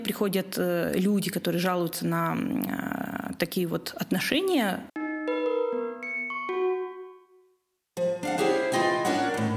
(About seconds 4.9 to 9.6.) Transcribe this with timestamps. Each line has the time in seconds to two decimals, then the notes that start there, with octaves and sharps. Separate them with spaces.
4.96 D#4
5.28 B4
5.46 A#4
5.73 B3
6.03 C#7
6.30 C#6
6.49 F#4
7.97 F3
8.23 D4 F5 F#5
8.38 C#4 E4 G4 G#4 C5
8.72 E3 A3 F4 D#5 G5 G#5
9.05 C#4 D4 A#4 C#5 D5 F#5
9.34 A2 D#3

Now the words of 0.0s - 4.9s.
приходят э, люди, которые жалуются на э, такие вот отношения